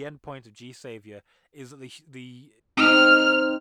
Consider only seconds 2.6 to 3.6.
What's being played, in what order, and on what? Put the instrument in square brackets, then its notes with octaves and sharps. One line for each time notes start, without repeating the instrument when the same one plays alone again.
[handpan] C4 D#4 [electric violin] F6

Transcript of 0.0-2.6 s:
end point of G-Saviour is that the the